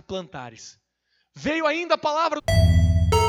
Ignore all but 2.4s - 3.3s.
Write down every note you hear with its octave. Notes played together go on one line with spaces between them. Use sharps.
G1 E2 E5
A4 A#5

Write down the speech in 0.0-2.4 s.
plantares. Veio ainda a palavra